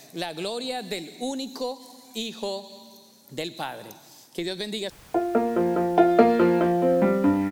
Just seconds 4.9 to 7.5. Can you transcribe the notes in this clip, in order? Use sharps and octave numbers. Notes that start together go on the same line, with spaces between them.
F4
A#3
F3
F3
F4
A#3
F3
F3
C4
G3
G2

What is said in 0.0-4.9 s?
la gloria del único Hijo del Padre. Que Dios bendiga